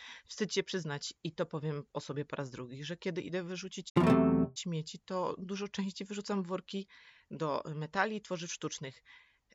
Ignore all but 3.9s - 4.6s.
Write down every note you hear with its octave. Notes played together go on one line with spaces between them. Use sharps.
E2 C3 F3 F#3 A3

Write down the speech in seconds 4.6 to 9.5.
śmieci, to dużo częściej wyrzucam worki do metali i tworzyw sztucznych.